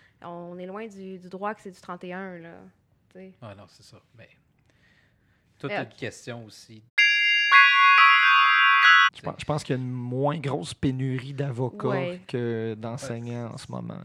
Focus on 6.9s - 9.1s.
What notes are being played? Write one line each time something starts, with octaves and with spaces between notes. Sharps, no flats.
G#6 C7 D7 F7
C#6 F#6 G#6 B6 C7 D#7
C#6 D#6 E6 B6 D7
G6 F7
E6 F#6 G#6 B6 F7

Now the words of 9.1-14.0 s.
Je pense, je pense qu'il y a une moins grosse pénurie d'avocats Ouais. que d'enseignants en ce moment.